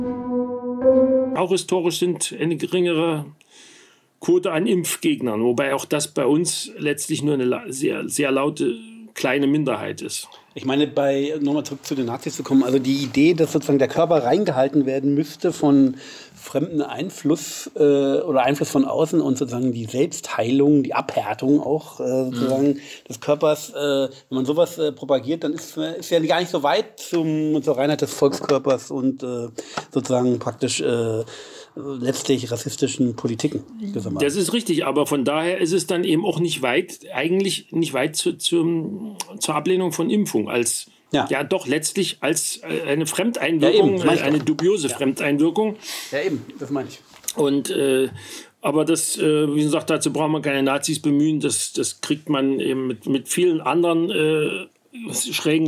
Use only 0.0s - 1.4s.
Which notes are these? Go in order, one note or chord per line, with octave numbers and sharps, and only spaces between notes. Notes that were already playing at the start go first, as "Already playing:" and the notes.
Already playing: B3
C4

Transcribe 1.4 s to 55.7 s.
auch historisch sind, eine geringere Quote an Impfgegnern. Wobei auch das bei uns letztlich nur eine sehr, sehr laute kleine Minderheit ist. Ich meine, bei nochmal zurück zu den Nazis zu kommen, also die Idee, dass sozusagen der Körper reingehalten werden müsste von fremden Einfluss äh, oder Einfluss von außen und sozusagen die Selbstheilung, die Abhärtung auch äh, sozusagen mhm. des Körpers, äh, wenn man sowas äh, propagiert, dann ist, ist ja gar nicht so weit zum, zur Reinheit des Volkskörpers und äh, sozusagen praktisch äh, letztlich rassistischen Politiken. Das ist richtig, aber von daher ist es dann eben auch nicht weit, eigentlich nicht weit zu, zu, zur Ablehnung von Impfung als ja. ja, doch letztlich als äh, eine Fremdeinwirkung, ja, eine dubiose ja. Fremdeinwirkung. Ja, eben, das meine ich. Und äh, aber das, äh, wie gesagt, dazu braucht man keine Nazis bemühen. Das, das kriegt man eben mit, mit vielen anderen äh, schrägen